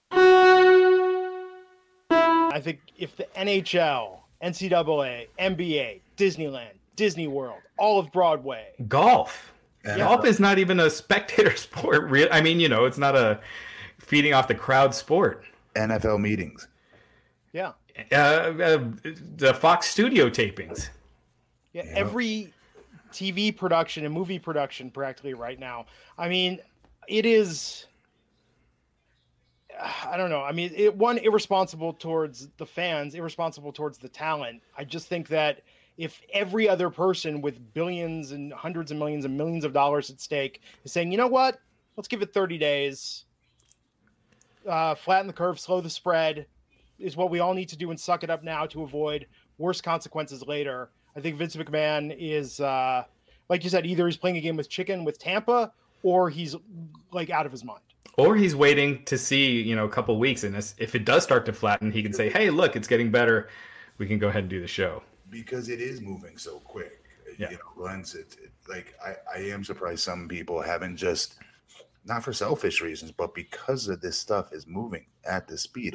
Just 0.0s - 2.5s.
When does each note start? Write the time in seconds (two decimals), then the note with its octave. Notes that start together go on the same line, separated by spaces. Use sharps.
0.14 F#4
2.11 E4